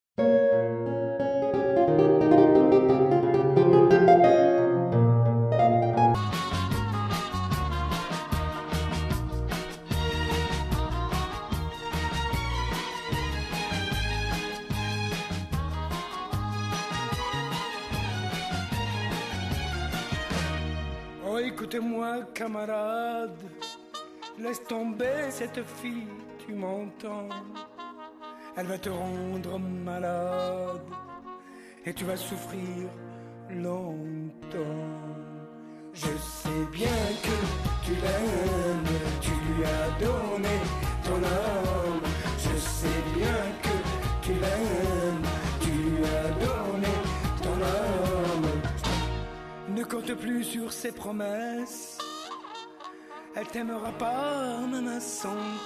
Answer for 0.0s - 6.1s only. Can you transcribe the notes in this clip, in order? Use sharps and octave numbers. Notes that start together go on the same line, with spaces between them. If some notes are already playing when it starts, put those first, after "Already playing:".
A#3 C#5
A#2
C#4
C#4
G#4
C#4 G4
F4
D#3
G4
D#4 G4
F4
G4
C4 G4
G4
C#3 G4
F4
C#3
G4
F3 G4
G#4
F3 G4
F5
C#4 D#5
C3
A#2
A#2
D#5
A#2 F5
G5
A#2 G#5